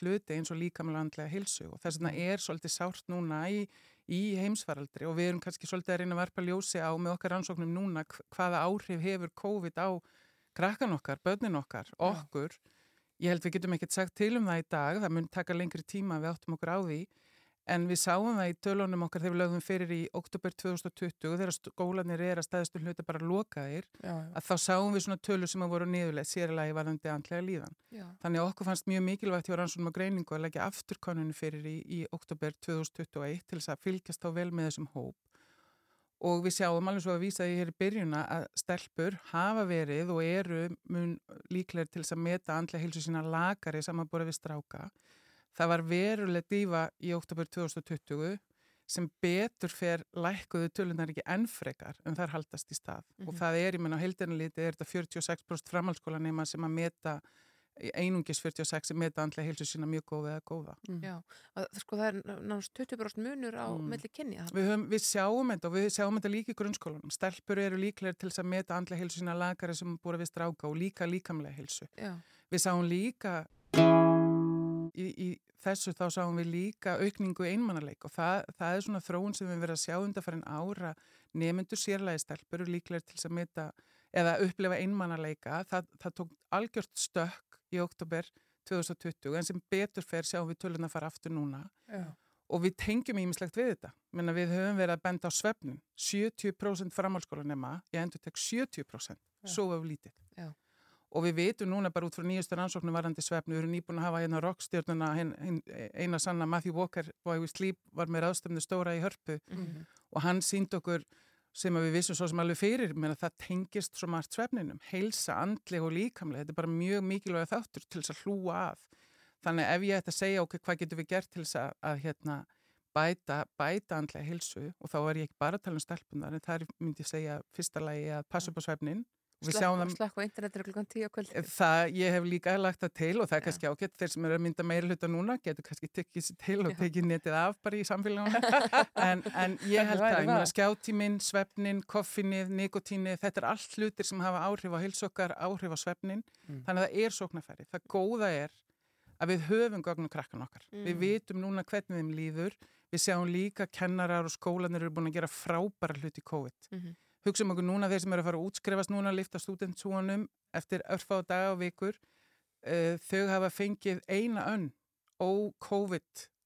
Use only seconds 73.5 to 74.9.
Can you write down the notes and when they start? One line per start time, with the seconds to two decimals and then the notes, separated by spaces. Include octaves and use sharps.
73.74 E3 C#4 G#4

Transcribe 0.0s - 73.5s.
hluti eins og líkamlega hilsu og þess vegna er svolítið sárt núna í, í heimsvaraldri og við erum kannski svolítið að reyna að verpa ljósi á með okkar ansóknum núna hvaða áhrif hefur COVID á krakkan okkar, börnin okkar, okkur. Já. ég held við getum ekkert sagt til um það í dag það mun taka lengri tíma við áttum okkur á því En við sáum það í tölunum okkar þegar við lögðum fyrir í oktober 2020 þegar skólanir er að staðistum hluti bara lokaðir já, já. að þá sáum við svona tölur sem að voru niðurlega sérlega í varðandi andlega líðan. Já. Þannig að okkur fannst mjög mikilvægt hjá rannsónum og greiningu að leggja afturkonunni fyrir í, í oktober 2021 til þess að fylgjast þá vel með þessum hóp. Og við sjáum alveg svo að vísa því hér í byrjuna að stelpur hafa verið og eru mun líklega til þess að meta andlega hilsu sína lagari samanbúrið við stráka. Það var veruleg dífa í oktober 2020 sem betur fer lækkuðu tölunar ekki ennfrekar en þar haldast í stað mm -hmm. og það er, ég menna á heildinalíti er þetta 46% framhaldsskólanema sem að meta einungis 46 sem meta andlega heilsu sína mjög góða eða góða. Mm. Já, sko það er náttúrulega 20% munur á mm. melli kynni. Við, höfum, við sjáum þetta og við sjáum þetta líka í grunnskólanum. Stelpur eru líklega til þess að meta andlega heilsu sína lagari sem búið við stráka og líka líkamlega heilsu. Já. Við sáum líka